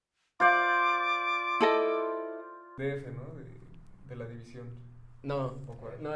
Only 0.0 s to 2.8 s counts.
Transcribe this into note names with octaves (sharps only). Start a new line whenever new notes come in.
F4 C5 D5 D6
E4 A4 D#5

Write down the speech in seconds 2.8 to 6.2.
DF, ¿no? De, de la división. No, no,